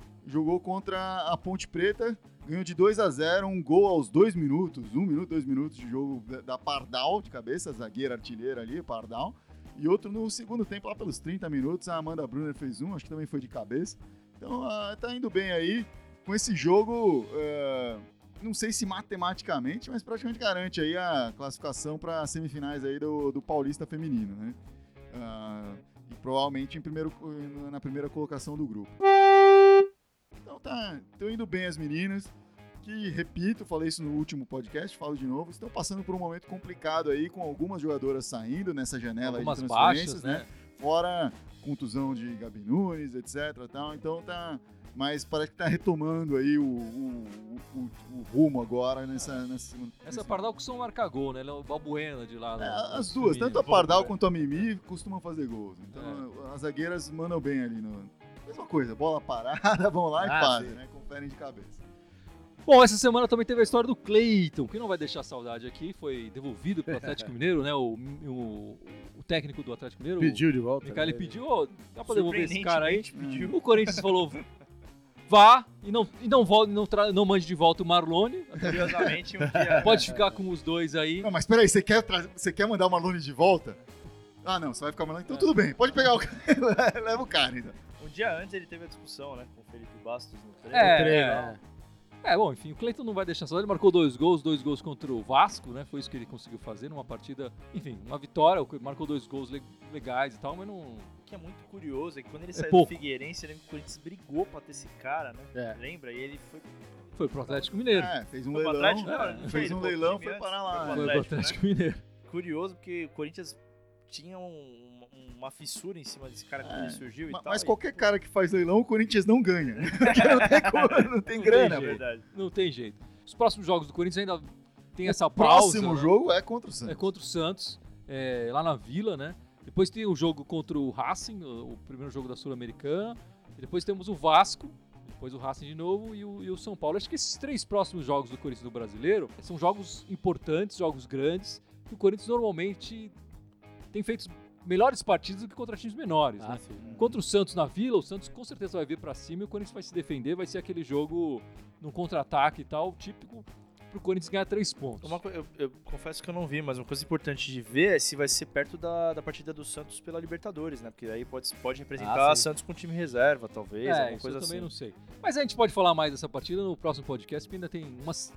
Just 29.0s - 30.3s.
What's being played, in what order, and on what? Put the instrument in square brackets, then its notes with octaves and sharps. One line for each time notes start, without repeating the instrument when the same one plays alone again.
[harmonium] G4